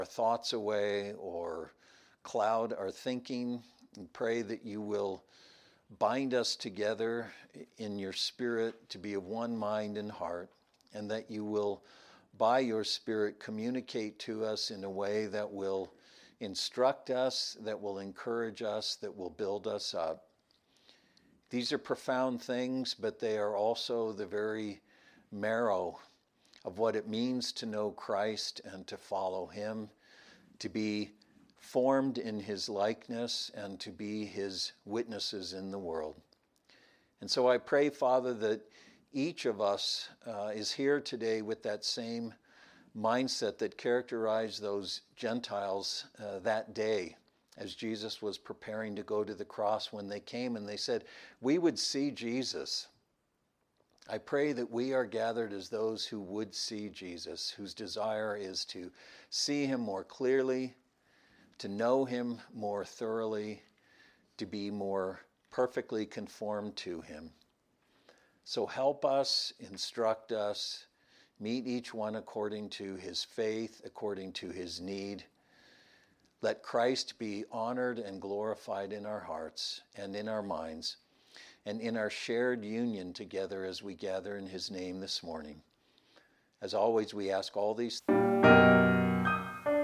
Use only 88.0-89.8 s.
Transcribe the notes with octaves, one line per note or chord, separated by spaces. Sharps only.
A#2 G3
F#2 B2 G4 A#4 D#5
D#6 G6
D4